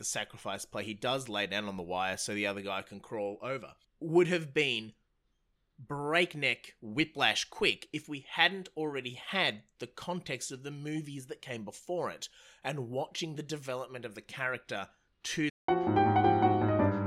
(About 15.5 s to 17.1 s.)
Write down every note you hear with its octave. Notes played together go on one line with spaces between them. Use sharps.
F3 F#4 F#5
G#2
G4 G5
G#2
F#5
F3 G4 G5
G#2 F#4 F#5
G#2
D#5
G2 D4 D5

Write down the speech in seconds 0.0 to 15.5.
the sacrifice play, he does lay down on the wire so the other guy can crawl over, would have been breakneck whiplash quick if we hadn't already had the context of the movies that came before it and watching the development of the character to